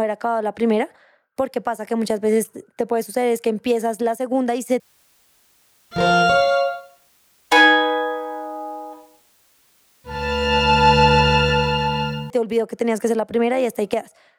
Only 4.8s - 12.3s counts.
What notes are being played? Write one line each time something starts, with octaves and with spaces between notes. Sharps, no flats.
F3 A#4 C5 F5
C#5
D#4 B4 G#5 B5
D2 B4 A5 F6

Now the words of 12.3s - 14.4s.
te olvidó que tenías que hacer la primera y hasta ahí quedas.